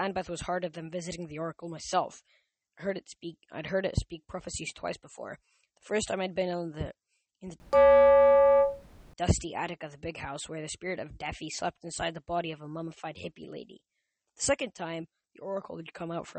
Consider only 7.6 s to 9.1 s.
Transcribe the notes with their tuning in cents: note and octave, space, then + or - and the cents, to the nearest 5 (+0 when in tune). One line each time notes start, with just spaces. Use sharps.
C#5 +0 A5 -35 D6 +0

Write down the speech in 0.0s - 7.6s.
Annabeth was harder than visiting the Oracle myself. I heard it speak I'd heard it speak prophecies twice before. The first time I'd been in the in the